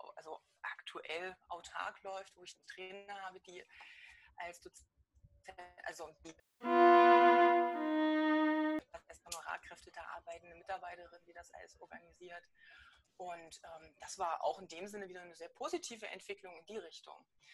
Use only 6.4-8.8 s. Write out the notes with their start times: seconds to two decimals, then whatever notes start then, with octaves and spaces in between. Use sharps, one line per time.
6.65 B3 F4
7.78 D#4